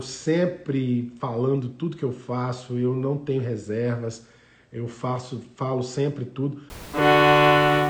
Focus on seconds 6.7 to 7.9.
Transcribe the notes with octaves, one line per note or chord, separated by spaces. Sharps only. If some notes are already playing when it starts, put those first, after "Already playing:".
D3 F#4